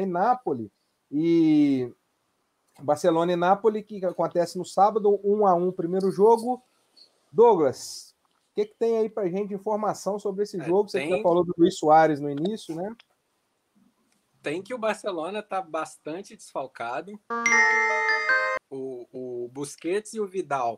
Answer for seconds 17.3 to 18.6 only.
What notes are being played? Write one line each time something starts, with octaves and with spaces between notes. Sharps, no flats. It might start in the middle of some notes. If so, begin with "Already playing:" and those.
Already playing: A#3
C7
A4 A#6
C7
D#5
A6
C5 G6